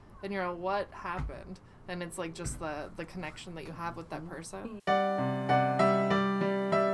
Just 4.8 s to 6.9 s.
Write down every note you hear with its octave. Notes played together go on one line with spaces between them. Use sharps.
G3 D5 F#5
C3
C3 D5 F#5
G3 E5
G3 D5
G3
G3 E5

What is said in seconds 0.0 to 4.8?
and you're like, what happened? And it's like just the the connection that you have with that person.